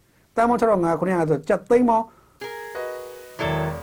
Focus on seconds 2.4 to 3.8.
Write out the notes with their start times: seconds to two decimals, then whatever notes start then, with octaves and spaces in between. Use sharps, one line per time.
2.41 G#4 A#4
2.75 F#4 B4 D#5
3.39 E1 D#3 F#3 E4 A4 C#5 D5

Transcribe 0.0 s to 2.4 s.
တန်းပေါင်း6950ဆိုကြက်သိန်းပေါင်း